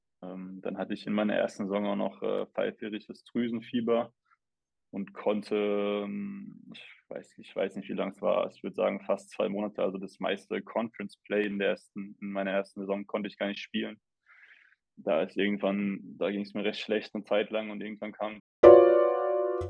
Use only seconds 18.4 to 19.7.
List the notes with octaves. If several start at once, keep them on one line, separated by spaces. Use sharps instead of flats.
F4 F#4 B4 C#5 D5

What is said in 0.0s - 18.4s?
Ähm, dann hatte ich in meiner ersten Saison auch noch äh, pfeifjähriges Drüsenfieber und konnte, ähm, ich weiß, ich weiß nicht, wie lang es war, ich würde sagen fast zwei Monate, also das meiste Conference Play in der ersten, in meiner ersten Saison konnte ich gar nicht spielen. Da ist irgendwann, da ging es mir recht schlecht eine Zeit lang und irgendwann kam